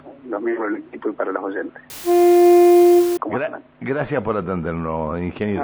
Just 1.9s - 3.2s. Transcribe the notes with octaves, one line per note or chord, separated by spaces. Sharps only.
F4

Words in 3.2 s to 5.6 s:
Gra gracias por atendernos, ingeniero.